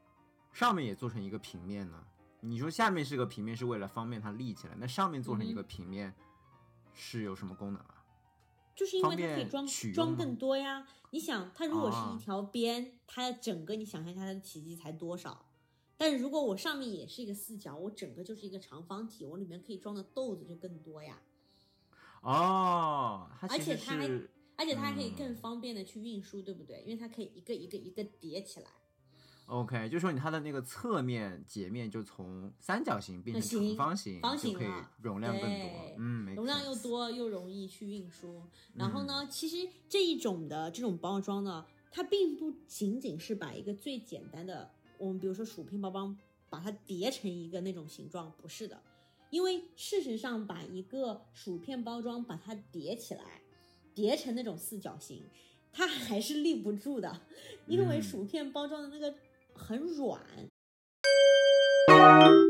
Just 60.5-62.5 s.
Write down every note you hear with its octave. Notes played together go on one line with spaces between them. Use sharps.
C#5 G6
D#3 F#4 D#5
E4 G4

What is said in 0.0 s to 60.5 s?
上面也做成一个平面呢？你说下面是个平面，是为了方便它立起来，那上面做成一个平面是有什么功能啊？就是因为它可以装装更多呀。你想，它如果是啊一条边，它整个你想象一下它的体积才多少？但是如果我上面也是一个四角，我整个就是一个长方体，我里面可以装的豆子就更多呀。哦，而且它还是而且它还可以嗯更方便的去运输，对不对？因为它可以一个一个一个叠起来。OK，就说你它的那个侧面截面就从三角形变成方形，方形可以了容量更多。嗯，容量又多又容易去运输。然后呢，其实这一种的这种包装呢，它并不仅仅是把一个最简单的，我们比如说薯片包装，把它叠成一个那种形状，不是的。因为事实上，把一个薯片包装把它叠起来，叠成那种四角形，它还是立不住的，因为嗯薯片包装的那个很软，